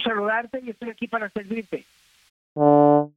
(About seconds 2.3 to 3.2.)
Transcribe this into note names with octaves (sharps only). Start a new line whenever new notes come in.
D3